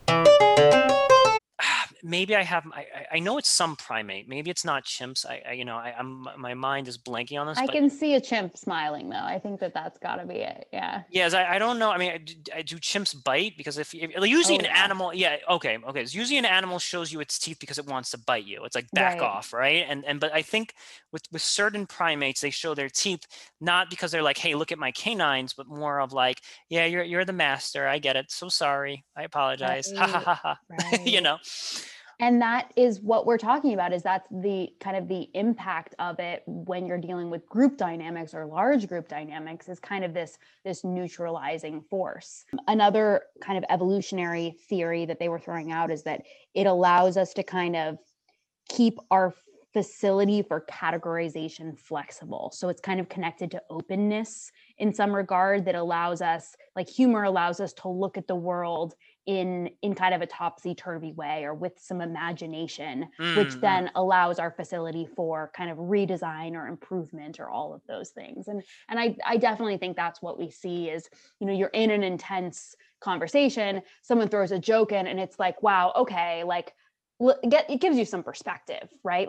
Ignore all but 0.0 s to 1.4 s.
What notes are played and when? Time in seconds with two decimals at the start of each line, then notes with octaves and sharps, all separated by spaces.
0.08 E3
0.25 D5
0.40 G#4
0.57 D3
0.73 C4
0.89 C#5
1.10 C5
1.25 A4